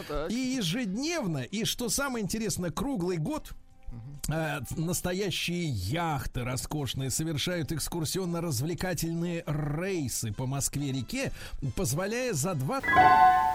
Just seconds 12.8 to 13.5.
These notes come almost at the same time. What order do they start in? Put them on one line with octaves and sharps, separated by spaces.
B6 G#6 C6 F#5 A5